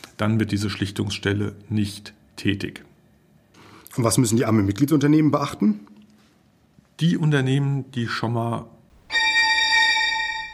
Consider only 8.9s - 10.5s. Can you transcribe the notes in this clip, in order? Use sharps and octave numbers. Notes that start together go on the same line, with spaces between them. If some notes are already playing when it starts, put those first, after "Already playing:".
A5 A#6 D7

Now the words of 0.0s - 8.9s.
dann wird diese Schlichtungsstelle nicht tätig. Und was müssen die Arme-Mitgliedsunternehmen beachten? Die Unternehmen, die schon mal